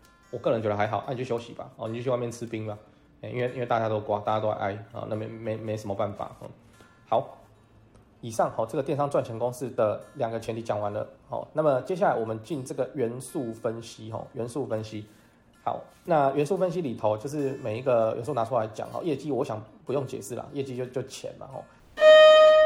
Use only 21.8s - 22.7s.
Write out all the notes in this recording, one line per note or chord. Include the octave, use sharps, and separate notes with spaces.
D#5